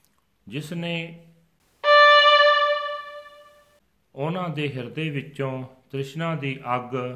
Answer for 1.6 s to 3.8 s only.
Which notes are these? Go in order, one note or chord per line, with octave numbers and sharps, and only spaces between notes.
D5